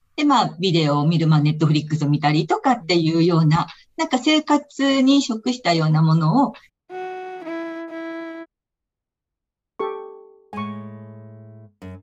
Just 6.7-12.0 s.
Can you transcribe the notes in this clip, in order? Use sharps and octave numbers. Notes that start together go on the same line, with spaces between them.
F#4
E4
E4
G4 A4 C#6
A2 G#3 G#5 C#6
F#2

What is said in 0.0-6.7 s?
で、まあ、ビデオを見る、まあ、ネットフリックスを見たりとかっていうような、なんか生活に食したようなものを